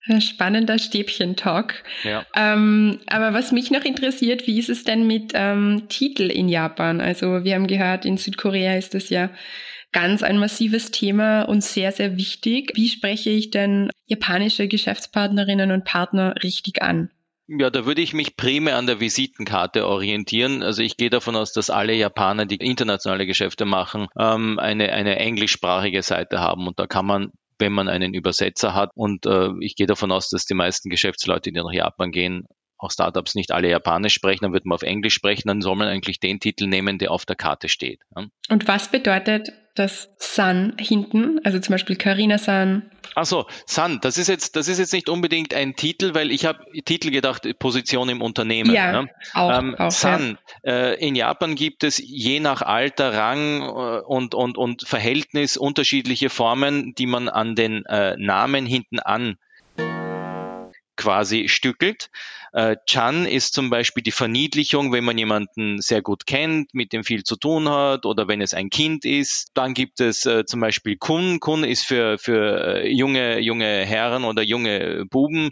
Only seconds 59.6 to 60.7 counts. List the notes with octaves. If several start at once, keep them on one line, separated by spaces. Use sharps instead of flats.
F#2 E3 A#3 A#4 C#6 A6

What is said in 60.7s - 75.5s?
quasi stückelt. Äh, Chan ist zum Beispiel die Verniedlichung, wenn man jemanden sehr gut kennt, mit dem viel zu tun hat oder wenn es ein Kind ist. Dann gibt es äh, zum Beispiel Kun. Kun ist für, für äh, junge, junge Herren oder junge Buben.